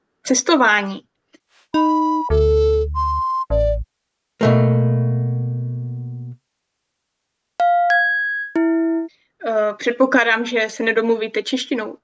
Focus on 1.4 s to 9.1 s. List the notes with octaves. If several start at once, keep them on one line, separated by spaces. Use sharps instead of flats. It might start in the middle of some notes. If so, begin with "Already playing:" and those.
D#4 B5
D2 A4
C6
A1 D5
B2 A3 A#3
F5
G#6
E4